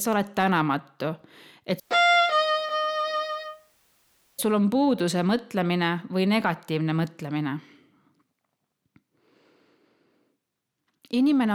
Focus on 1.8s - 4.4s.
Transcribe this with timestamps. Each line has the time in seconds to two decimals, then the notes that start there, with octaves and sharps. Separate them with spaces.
1.91 F5
2.31 D#5
2.70 D#5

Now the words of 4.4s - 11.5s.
sul on puuduse mõtlemine või negatiivne mõtlemine. inimene